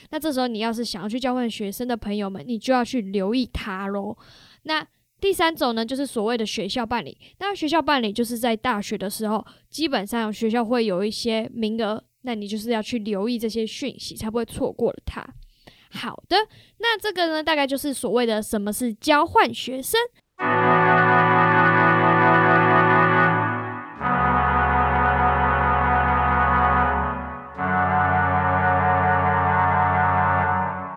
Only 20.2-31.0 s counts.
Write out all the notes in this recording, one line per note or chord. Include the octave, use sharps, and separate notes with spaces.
A2 E3 B3 D4 F#4
D2 C#3 F#3 B3
F#2 D3 F#3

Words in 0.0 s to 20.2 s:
那这时候你要是想要去交换学生的朋友们，你就要去留意他喽。那第三种呢，就是所谓的学校办理。那学校办理就是在大学的时候，基本上学校会有一些名额。那你就是要去留意这些讯息，才不会错过了它。好的，那这个呢，大概就是所谓的什么是交换学生。